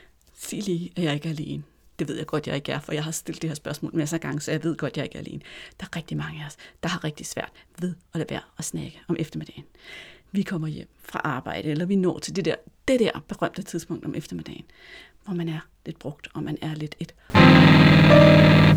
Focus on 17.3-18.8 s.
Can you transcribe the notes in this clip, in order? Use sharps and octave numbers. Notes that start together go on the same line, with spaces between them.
G2 D#3 F3 C4
D#4 D5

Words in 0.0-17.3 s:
Sig lige, at jeg ikke er alene. Det ved jeg godt, jeg ikke er, for jeg har stillet det her spørgsmål masser af gange, så jeg ved godt, jeg ikke er alene. Der er rigtig mange af os, der har rigtig svært ved at lade være at snakke om eftermiddagen. Vi kommer hjem fra arbejde, eller vi når til det der, det der berømte tidspunkt om eftermiddagen, hvor man er lidt brugt, og man er lidt et,